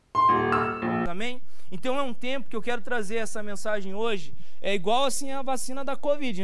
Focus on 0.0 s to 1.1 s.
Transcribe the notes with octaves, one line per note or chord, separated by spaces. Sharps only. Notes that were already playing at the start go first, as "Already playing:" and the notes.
C6
D#1
E6
A#1